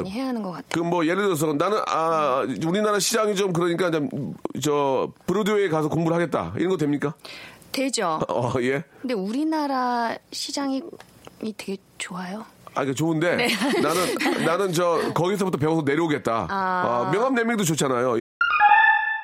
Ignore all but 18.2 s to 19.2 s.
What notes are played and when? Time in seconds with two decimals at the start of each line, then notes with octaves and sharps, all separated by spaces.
18.41 F6
18.50 D#6
18.60 G#5
18.69 A5